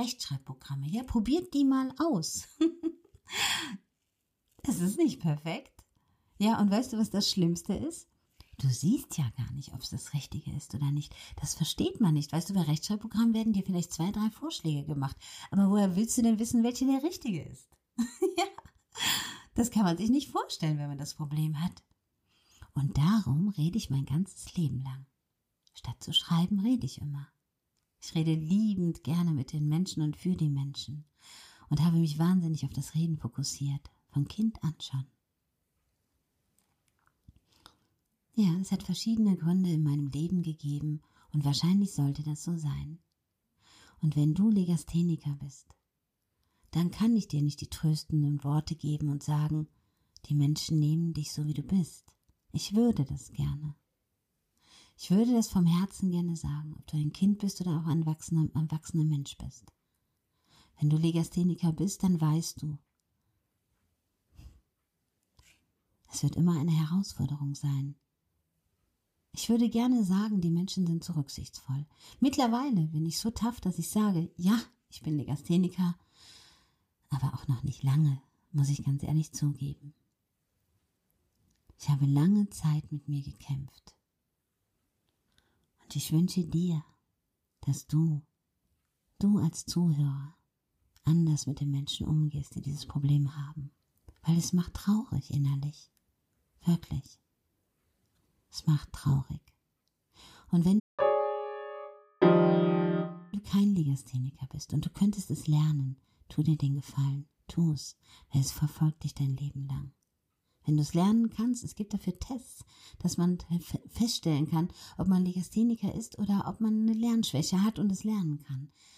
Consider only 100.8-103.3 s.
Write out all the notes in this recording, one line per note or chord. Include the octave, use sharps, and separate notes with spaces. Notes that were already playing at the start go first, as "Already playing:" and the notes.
G#4 C#5 D5
D#3 F3 G3 D#4